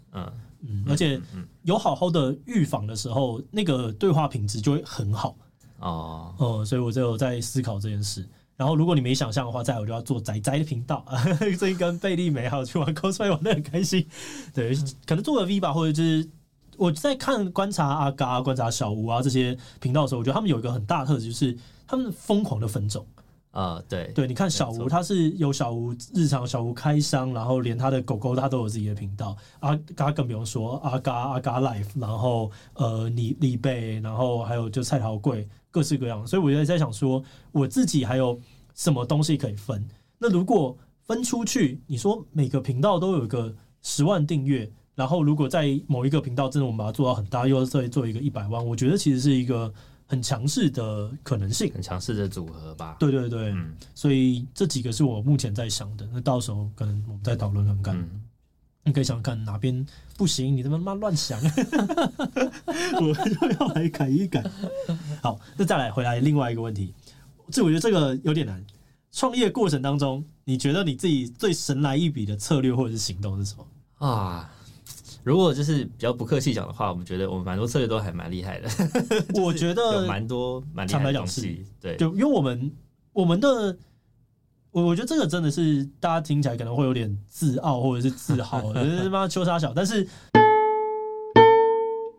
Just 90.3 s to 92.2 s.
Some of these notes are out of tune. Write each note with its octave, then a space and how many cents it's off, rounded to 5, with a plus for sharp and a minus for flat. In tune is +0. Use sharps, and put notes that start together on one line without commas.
A4 -30
A4 +35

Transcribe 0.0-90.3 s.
嗯嗯，而且有好好的预防的时候，那个对话品质就会很好。哦，哦，所以我就有在思考这件事。然后，如果你没想象的话，再我就要做宅宅的频道。最近跟贝利美还有去玩 cosplay 玩的很开心。对，可能做个 V 吧，或者就是。我在看观察阿嘎、观察小吴啊这些频道的时候，我觉得他们有一个很大的特质，就是他们疯狂的分种啊。对对，你看小吴，他是有小吴日常、小吴开箱，然后连他的狗狗他都有自己的频道。阿嘎更不用说，阿嘎阿嘎 Life，然后呃李李贝，然后还有就蔡桃贵，各式各样。所以我就在想说，我自己还有什么东西可以分？那如果分出去，你说每个频道都有一个十万订阅。然后，如果在某一个频道真的我们把它做到很大，又要再做一个一百万，我觉得其实是一个很强势的可能性，很强势的组合吧。对对对，嗯，所以这几个是我目前在想的。那到时候可能我们再讨论看看。嗯，你可以想想看哪边不行，你他妈乱想，我就要来改一改。好，那再来回来另外一个问题，这我觉得这个有点难。创业过程当中，你觉得你自己最神来一笔的策略或者是行动是什么啊？如果就是比较不客气讲的话，我们觉得我们蛮多策略都还蛮厉害的。我觉得有蛮多蛮厉害的东西，对，就因为我们我们的，我我觉得这个真的是大家听起来可能会有点自傲或者是自豪， 他妈秋沙小，但是